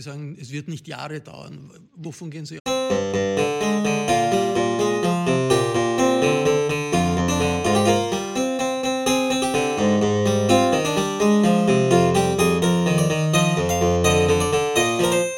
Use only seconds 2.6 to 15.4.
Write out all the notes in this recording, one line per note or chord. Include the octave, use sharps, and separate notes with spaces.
C4
G2
G2
D3
G#3
D3
A#2 F4
G3
A#2
G#3
F3
C3
A#2 G4
A#2
C4
D3
D3
D3
F2 F4
F2
D4
D3
G#2 F4
G4
A#3 F4
G3
C4
C4
C4
C4 G#4
C4
G4
D3
G#2
G#2
G3
C4 F4
D#3
D4
G3
G#3
F3
C3
F2 F4
G3 G4
F2 G#4
F2 A#4
D#3
D5
D#3
F3 D#5
F2
F5
F2
D3 D#5
D3
D5
D3
A#2 D#5
F3 A#4
C5